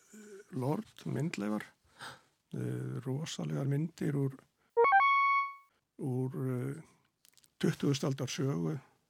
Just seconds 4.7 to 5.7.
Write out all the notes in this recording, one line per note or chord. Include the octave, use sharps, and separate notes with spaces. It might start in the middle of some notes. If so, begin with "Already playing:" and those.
A#4
C#6
G5
C#6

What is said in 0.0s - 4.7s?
lord myndlegar uh, rosalegar myndir úr,